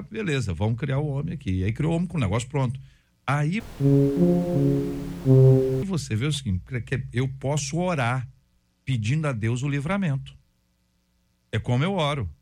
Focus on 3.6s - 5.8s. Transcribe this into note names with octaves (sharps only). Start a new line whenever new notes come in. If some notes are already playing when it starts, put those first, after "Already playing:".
C#3
F3
C#3
C3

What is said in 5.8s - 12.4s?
você vê o seguinte, que eu posso orar pedindo a Deus o livramento. É como eu oro.